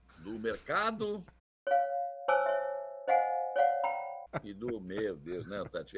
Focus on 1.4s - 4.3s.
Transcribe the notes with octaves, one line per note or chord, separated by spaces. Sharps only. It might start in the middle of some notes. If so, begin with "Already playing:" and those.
C#5 F5
C5 C#5 G#5 A5 D6 E6
C#5 E5
C5 D#5 F5 F#5 G#5
C#5 D5 F5 F#5
G5 A#5 B5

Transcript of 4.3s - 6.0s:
e do. Meu Deus, né, Tati?